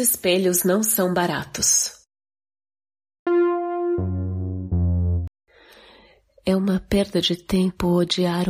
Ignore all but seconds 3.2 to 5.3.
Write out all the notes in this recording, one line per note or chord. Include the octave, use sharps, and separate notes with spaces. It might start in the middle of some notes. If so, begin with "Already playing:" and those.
F4
F#2
F2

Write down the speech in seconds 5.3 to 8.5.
É uma perda de tempo odiar